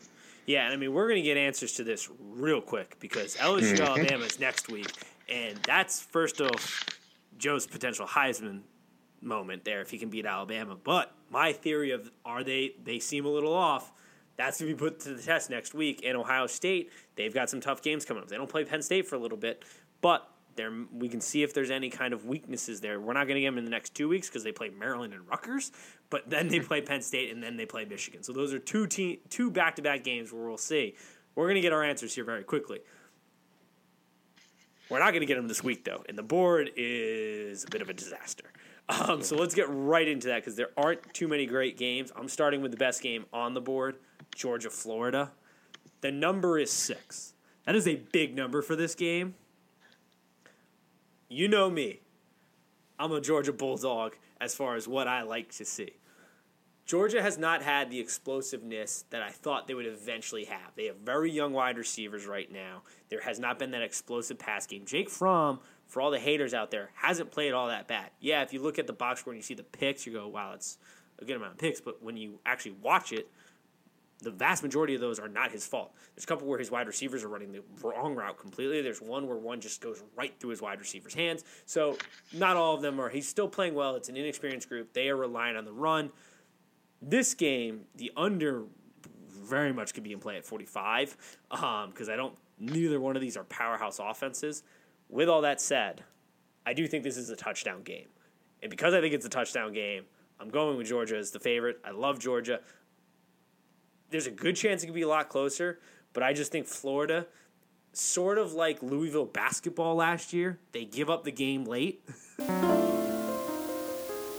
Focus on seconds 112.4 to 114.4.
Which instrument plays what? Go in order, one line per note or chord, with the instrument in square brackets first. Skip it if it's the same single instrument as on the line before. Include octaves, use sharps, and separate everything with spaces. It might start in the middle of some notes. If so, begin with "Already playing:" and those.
Already playing: [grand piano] C4 D4
[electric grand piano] F#3
[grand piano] F4
[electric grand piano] A3 [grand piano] D4 E4
[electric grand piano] A3
A3
C5
D#4
C5
C5
G#4